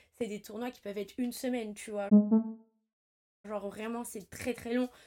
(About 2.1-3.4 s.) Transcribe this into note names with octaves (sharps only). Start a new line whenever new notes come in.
G#3
A3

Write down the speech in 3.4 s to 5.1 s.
Genre vraiment, c'est très très long,